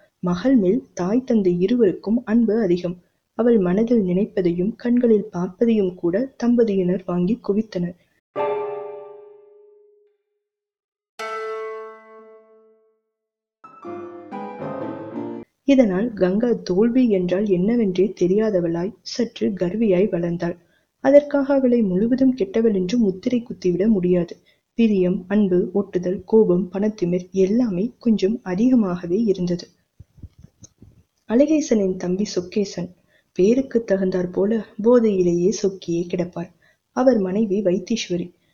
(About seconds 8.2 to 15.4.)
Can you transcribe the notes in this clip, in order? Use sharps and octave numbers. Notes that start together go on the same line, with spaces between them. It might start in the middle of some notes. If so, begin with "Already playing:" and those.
G4 G#4 D5 F5 G5 A5
A3
E6
G#2 F4 D6
G#3 B3 G5 G#5 B5
G#1 D2 C#3 A3 C5 D#6
A2 D#3 A3 C4
A#2 A#3 D4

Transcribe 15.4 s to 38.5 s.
இதனால் கங்கா தோல்வி என்றால் என்னவென்றே தெரியாதவளாய் சற்று கர்வியாய் வளர்ந்தாள். அதற்காக அவளை முழுவதும் கெட்டவள் என்று முத்திரை குத்திவிட முடியாது. பிரியம் அன்பு ஒட்டுதல் கோபம் பணத்திமிர் எல்லாமே கொஞ்சம் அதிகமாகவே இருந்தது. அழகேசனின் தம்பி சொக்கேசன் பேருக்கு தகுந்தாற் போல போதையிலேயே சொக்கியே கிடப்பார். அவர் மனைவி வைத்தீஸ்வரி.